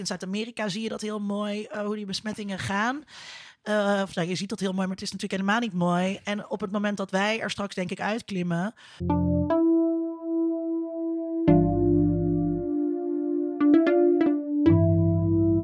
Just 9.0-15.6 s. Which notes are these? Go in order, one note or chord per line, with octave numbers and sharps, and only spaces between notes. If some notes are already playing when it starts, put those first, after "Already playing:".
Already playing: F2 C3 F3
D4
E4
G1 G2 E3 D4 F4
D4
E4
D4 F4
E4
D4
A1 G2 E3 E4